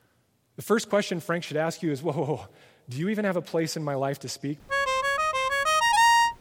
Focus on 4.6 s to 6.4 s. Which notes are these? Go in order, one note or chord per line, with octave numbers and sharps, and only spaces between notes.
C#5
C5
C#5
D#5
C5
C#5
D#5
A#5
G#5
A#5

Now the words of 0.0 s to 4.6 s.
The first question Frank should ask you is, Whoa, whoa, whoa, do you even have a place in my life to speak?